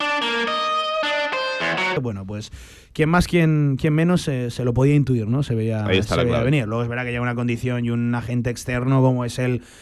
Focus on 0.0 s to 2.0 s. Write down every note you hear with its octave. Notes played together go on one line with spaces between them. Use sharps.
D4
A#3
D#5
D4
C5
E2
F#3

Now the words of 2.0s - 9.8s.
Bueno, pues quien más, quien, quien menos eh, se lo podía intuir, ¿no? Se veía, se veía venir. Luego es verdad que llega una condición y un agente externo como es el